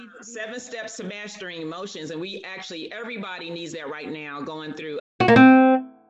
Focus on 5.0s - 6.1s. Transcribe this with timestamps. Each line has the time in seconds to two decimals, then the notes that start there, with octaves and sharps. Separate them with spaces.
5.20 F#4
5.28 A#3
5.36 C4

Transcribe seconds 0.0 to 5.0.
seven steps to mastering emotions, and we actually everybody needs that right now, going through